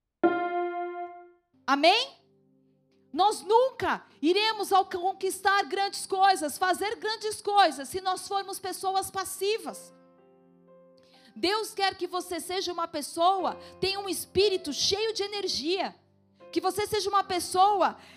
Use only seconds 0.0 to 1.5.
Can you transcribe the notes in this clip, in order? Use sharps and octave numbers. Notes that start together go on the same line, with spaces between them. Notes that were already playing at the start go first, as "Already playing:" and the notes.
F4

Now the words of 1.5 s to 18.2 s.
Amém? Nós nunca iremos conquistar grandes coisas, fazer grandes coisas, se nós formos pessoas passivas. Deus quer que você seja uma pessoa, tenha um espírito cheio de energia. Que você seja uma pessoa